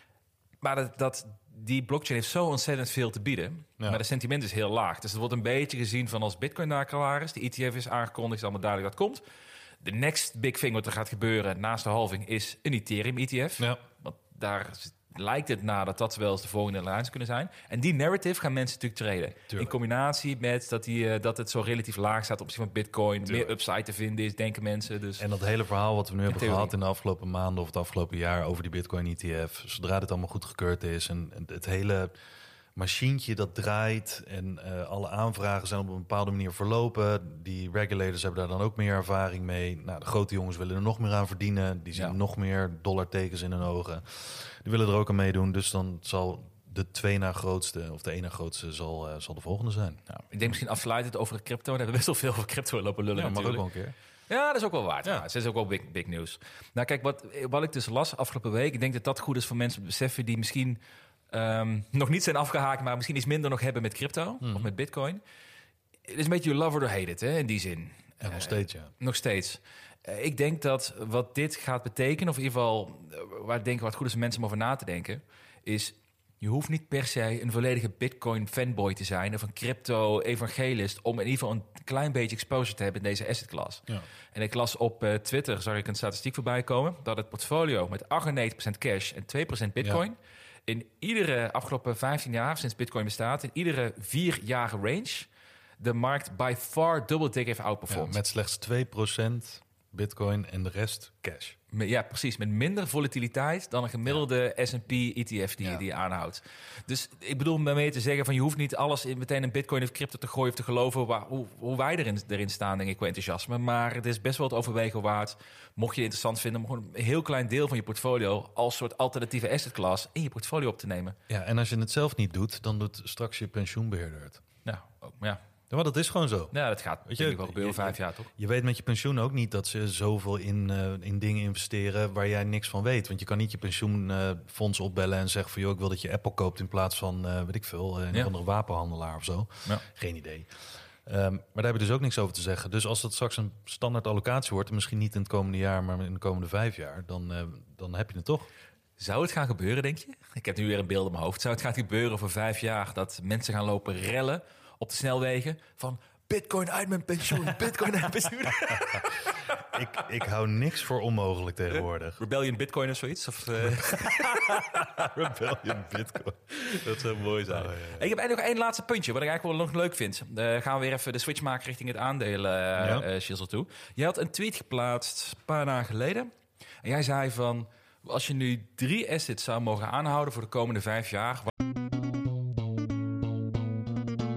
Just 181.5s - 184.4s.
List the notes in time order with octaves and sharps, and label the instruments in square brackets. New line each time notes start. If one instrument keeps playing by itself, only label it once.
[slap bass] B2 C4
B3
B2 C#4
C#4
C#4
B2
A2
D4
A2 C#4
A2
A2 B3
A#2
B3
A#3
A#2 A3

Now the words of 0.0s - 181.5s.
Maar dat, dat, die blockchain heeft zo ontzettend veel te bieden. Ja. Maar de sentiment is heel laag. Dus het wordt een beetje gezien van als Bitcoin daar klaar is. De ETF is aangekondigd, is allemaal duidelijk dat komt. De next big thing wat er gaat gebeuren naast de halving is een Ethereum ETF. Ja. Want daar lijkt het naar dat dat wel eens de volgende lijn zou kunnen zijn. En die narrative gaan mensen natuurlijk treden. Tuurlijk. In combinatie met dat, die, eh, dat het zo relatief laag staat op zich van Bitcoin. Meer upside te vinden is, denken mensen. Dus En dat hele verhaal wat we nu hebben theorie. gehad in de afgelopen maanden of het afgelopen jaar over die Bitcoin ETF, zodra dit allemaal goedgekeurd is en en het hele machientje dat draait en eh, alle aanvragen zijn op een bepaalde manier verlopen. Die regulators hebben daar dan ook meer ervaring mee. Nou, de grote jongens willen er nog meer aan verdienen. Die zien Ja. nog meer dollartekens in hun ogen. Die willen er ook aan meedoen. Dus dan zal de twee na grootste of de na grootste zal, eh, zal de volgende zijn. ik denk misschien afsluitend over crypto. We hebben best wel veel over crypto lopen lullen Ja, mag ook wel een keer. Ja, dat is ook wel waard. Ja. Het is ook wel big, big nieuws. Nou, kijk, wat, wat ik dus las afgelopen week. Ik denk dat dat goed is voor mensen te beseffen die misschien ehm, nog niet zijn afgehaakt, maar misschien iets minder nog hebben met crypto Mhm. of met Bitcoin. Het is een beetje you love it or hate it, hè, in die zin. Nog steeds, ja. Nog steeds. Eh, ik denk dat wat dit gaat betekenen, of in ieder geval eh, waar ik denk wat goed is om mensen om over na te denken, is Je hoeft niet per se een volledige Bitcoin fanboy te zijn of een crypto evangelist om in ieder geval een klein beetje exposure te hebben in deze asset class. Ja. En ik las op eh, Twitter, zag ik een statistiek voorbij komen, dat het portfolio met 98% cash en 2% Bitcoin in iedere afgelopen 15 jaar sinds Bitcoin bestaat, in iedere vier jaar range, de markt by far dubbel dik heeft Ja, outperformed. met slechts 2% bitcoin en de rest cash. Ja, precies. Met minder volatiliteit dan een gemiddelde S&P ETF die, Ja. die je aanhoudt. Dus ik bedoel daarmee te zeggen van je hoeft niet alles in, meteen in bitcoin of crypto te gooien of te geloven waar, hoe, hoe wij erin, erin staan, denk ik, qua enthousiasme. Maar het is best wel het overwegen waard. Mocht je het interessant vinden om gewoon een heel klein deel van je portfolio als soort alternatieve asset class in je portfolio op te nemen. Ja, en als je het zelf niet doet, dan doet straks je pensioenbeheerder het. Nou, ook, maar ja. Ja, maar dat is gewoon zo. ja, dat gaat Weet denk je, ik wel gebeuren vijf jaar, toch? Je weet met je pensioen ook niet dat ze zoveel in, eh, in dingen investeren waar jij niks van weet. Want je kan niet je pensioenfonds opbellen en zeggen van joh, ik wil dat je Apple koopt in plaats van, eh weet ik veel, een Ja. andere wapenhandelaar of zo. Ja. Geen idee. Ehm, maar daar heb je dus ook niks over te zeggen. Dus als dat straks een standaard allocatie wordt, en misschien niet in het komende jaar, maar in de komende vijf jaar, dan, eh, dan heb je het toch. Zou het gaan gebeuren, denk je? Ik heb nu weer een beeld in mijn hoofd. Zou het gaan gebeuren voor vijf jaar dat mensen gaan lopen rellen op de snelwegen van Bitcoin uit mijn pensioen, Bitcoin uit mijn pensioen. ik, ik hou niks voor onmogelijk tegenwoordig. Rebellion Bitcoin of zoiets? Of, eh, Rebellion Bitcoin. dat zou mooi zijn. Oh, ja, ja. Ik heb eigenlijk nog één laatste puntje, wat ik eigenlijk wel nog leuk vind. Eh gaan we weer even de switch maken richting het aandelen, Ja. Shizzle toe. Je had een tweet geplaatst een paar dagen geleden. En jij zei van, als je nu drie assets zou mogen aanhouden voor de komende vijf jaar, wat Ja.